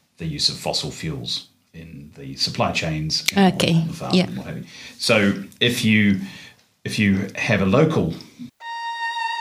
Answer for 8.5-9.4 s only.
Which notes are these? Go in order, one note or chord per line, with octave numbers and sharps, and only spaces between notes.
A#5